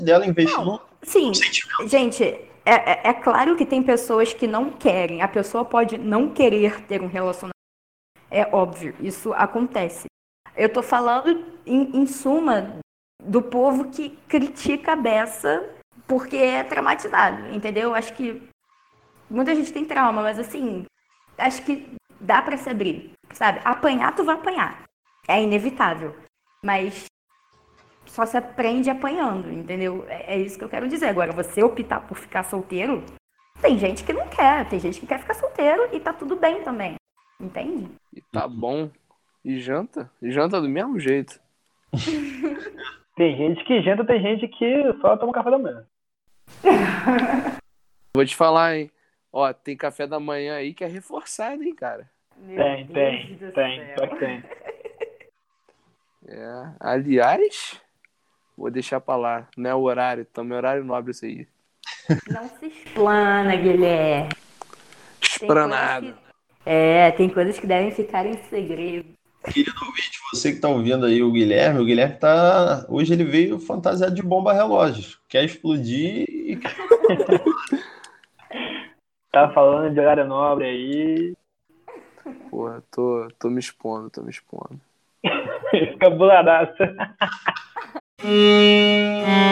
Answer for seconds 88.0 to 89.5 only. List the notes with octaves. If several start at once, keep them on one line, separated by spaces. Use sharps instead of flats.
G#3
G3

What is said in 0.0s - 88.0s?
dela investir não, no, sim, no. Gente, é, é, é claro que tem pessoas que não querem, a pessoa pode não querer ter um relacionamento. É óbvio, isso acontece. Eu estou falando, em, em suma, do povo que critica a beça porque é traumatizado, entendeu? Acho que muita gente tem trauma, mas assim, acho que dá para se abrir, sabe? Apanhar, tu vai apanhar. É inevitável. Mas só se aprende apanhando, entendeu? É, é isso que eu quero dizer. Agora, você optar por ficar solteiro, tem gente que não quer, tem gente que quer ficar solteiro e tá tudo bem também. Entende? E tá bom. E janta? E janta do mesmo jeito. tem gente que janta, tem gente que só toma café da manhã. Vou te falar, hein? Ó, tem café da manhã aí que é reforçado, hein, cara? Meu tem, Deus tem, tem, só que tem. É, aliás, vou deixar pra lá. Não é o horário, então meu horário nobre isso aí. Não se explana, Guilherme. Esplanado. É, tem coisas que devem ficar em segredo. Querido ouvinte, você que está ouvindo aí o Guilherme, o Guilherme tá. Hoje ele veio fantasiado de bomba relógio. Quer explodir e. tá falando de horário nobre aí. Porra, tô, tô me expondo, tô me expondo. Fica buladaça.